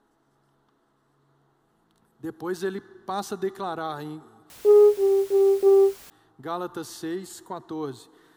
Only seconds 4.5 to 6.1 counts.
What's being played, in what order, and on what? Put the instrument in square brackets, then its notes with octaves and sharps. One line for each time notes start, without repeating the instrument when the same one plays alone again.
[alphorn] G#4
G4
G4
G4